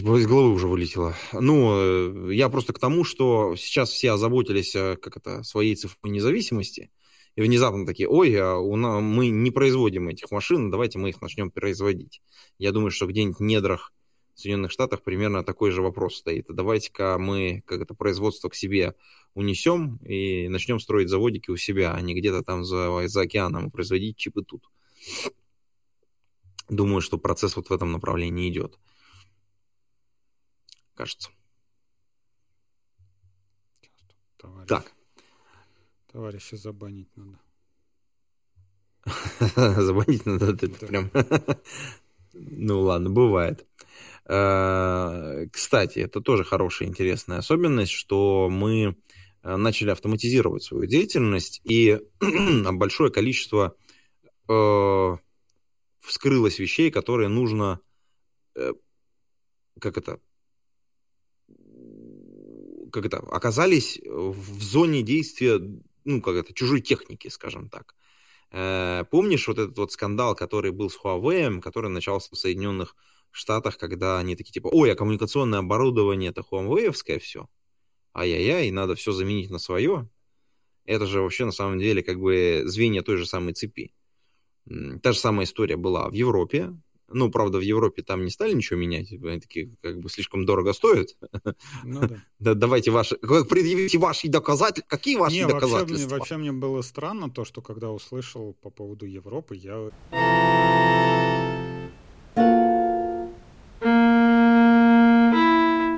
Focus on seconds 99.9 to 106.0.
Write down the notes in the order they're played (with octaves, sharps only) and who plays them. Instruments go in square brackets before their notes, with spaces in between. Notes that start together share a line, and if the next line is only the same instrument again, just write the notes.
[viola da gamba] C3 F3 A4 [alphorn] E3 [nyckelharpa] A#5
[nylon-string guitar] A#3 F4 F#4 A4 B4 F#5
[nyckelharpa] A#3
E4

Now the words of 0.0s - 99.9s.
головы уже вылетело. Ну, э, я просто к тому, что сейчас все озаботились э, как это, своей цифровой независимости и внезапно такие, ой, а у нас, мы не производим этих машин, давайте мы их начнем производить. Я думаю, что где-нибудь в недрах Соединенных Штатах примерно такой же вопрос стоит. Давайте-ка мы как это производство к себе унесем и начнем строить заводики у себя, а не где-то там за, за океаном производить чипы тут. Думаю, что процесс вот в этом направлении идет. Кажется. Товарищ. Так. Товарища забанить надо. Забанить надо, это прям... Ну ладно, бывает. Э, кстати, это тоже хорошая, интересная особенность, что мы э, начали автоматизировать свою деятельность, и большое количество э, вскрылось вещей, которые нужно, как это, как это, оказались в зоне действия ну, как это, чужой техники, скажем так. Э, помнишь вот этот вот скандал, который был с Huawei, который начался в Соединенных Штатах, когда они такие типа, ой, а коммуникационное оборудование это Huawei все, ай-яй-яй, надо все заменить на свое. Это же вообще на самом деле как бы звенья той же самой цепи. Та же самая история была в Европе. Ну, правда, в Европе там не стали ничего менять, они такие как бы слишком дорого стоят. Ну, да. да. Давайте ваши, предъявите ваши доказательства. Какие ваши не, доказательства? Вообще, вообще мне было странно то, что когда услышал по поводу Европы, я,